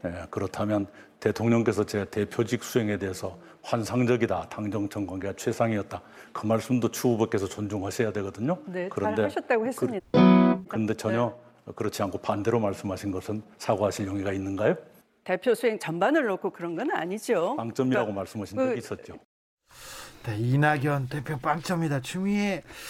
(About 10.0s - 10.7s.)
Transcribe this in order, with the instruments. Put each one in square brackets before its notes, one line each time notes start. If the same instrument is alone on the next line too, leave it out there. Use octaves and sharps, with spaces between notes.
[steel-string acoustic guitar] F#3 B3 E4 B4